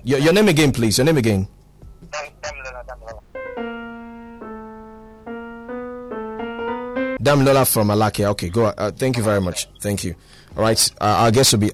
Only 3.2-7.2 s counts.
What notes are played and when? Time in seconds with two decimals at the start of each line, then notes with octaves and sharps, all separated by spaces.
3.35 C5
3.45 B4
3.57 A#3 A#4
4.41 A3 A4
5.26 A#3 A#4
5.69 B3 B4
6.11 A3 A4
6.39 A#3 A#4
6.59 A#4
6.67 B3 B4
6.96 C4 C5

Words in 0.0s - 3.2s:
Your, your name again, please. Your name again. Dam- Damilola, Damilola.